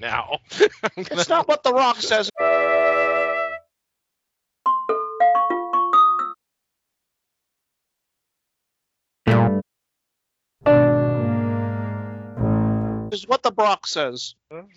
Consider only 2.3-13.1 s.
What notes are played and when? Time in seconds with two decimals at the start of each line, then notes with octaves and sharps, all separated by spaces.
2.38 E2 D5 E5
4.66 C6
4.89 A4
5.20 F5
5.35 C#6
5.50 F4
5.73 C#6
5.93 D#6
6.19 E6
9.28 G2 A#2 A3
10.66 G#1 B2 D4
11.14 G#2 A#3
12.37 A1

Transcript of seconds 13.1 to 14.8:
It's what the Brock says.